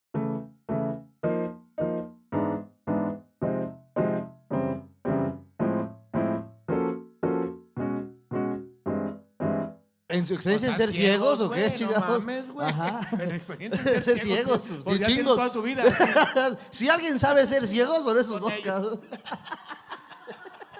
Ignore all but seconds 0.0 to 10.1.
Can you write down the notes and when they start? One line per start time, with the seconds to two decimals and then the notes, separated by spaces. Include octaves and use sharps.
0.14 C#3 E3 A3
0.69 C#3 E3 A3
1.23 F3 A#3 D#4
1.78 F3 A#3 D#4
2.32 G#2 E3 G#3 B3 D4
2.87 G#2 E3 G#3 B3 D4
3.42 C3 F3 G#3 C4 D#4
3.96 C3 F3 G#3 C4 D#4
4.51 F#2 C#3 E3 G3 C4
5.05 F#2 C#3 E3 G3 C4
5.59 A2 F3 G#3 C4 E4
6.14 A2 F3 G#3 C4 E4
6.68 F3 A#3 C#4 F#4 A4
7.23 F3 A#3 C#4 F#4 A4
7.77 B2 G#3 C#4 F#4
8.31 B2 G#3 C#4 F#4
8.86 G2 E3 G#3 C4
9.40 G2 E3 G#3 C4